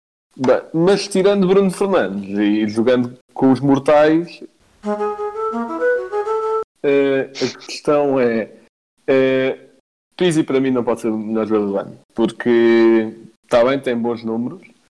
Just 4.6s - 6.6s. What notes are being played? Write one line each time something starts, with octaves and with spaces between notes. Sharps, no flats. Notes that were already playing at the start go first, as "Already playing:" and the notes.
G#3
G#4
G#4
A4
A#3
E4
B4
F#4
G#4
A4
A4